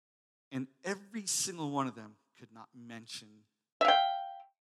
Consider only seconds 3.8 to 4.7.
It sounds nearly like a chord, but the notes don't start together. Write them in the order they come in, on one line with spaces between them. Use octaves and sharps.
E5 F5 G5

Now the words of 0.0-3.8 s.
and every single one of them could not mention